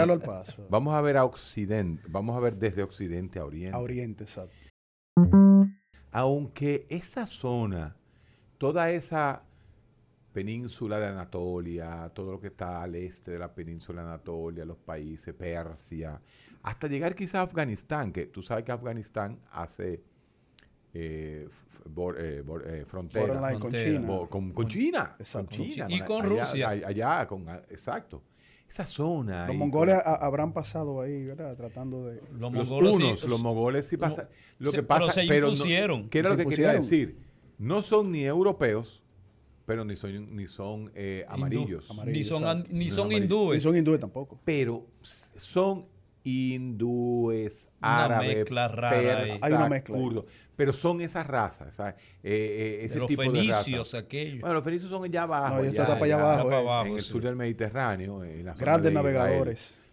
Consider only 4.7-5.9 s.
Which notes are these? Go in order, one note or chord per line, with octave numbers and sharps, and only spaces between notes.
F3
F2
G3